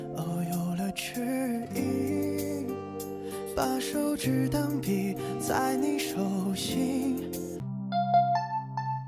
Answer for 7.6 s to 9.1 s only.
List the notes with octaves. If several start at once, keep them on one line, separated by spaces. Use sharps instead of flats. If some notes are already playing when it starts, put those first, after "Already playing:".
Already playing: C3 G3
F5
F5
A5
A5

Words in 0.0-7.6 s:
哦有了迟疑。把手指当笔，在你手心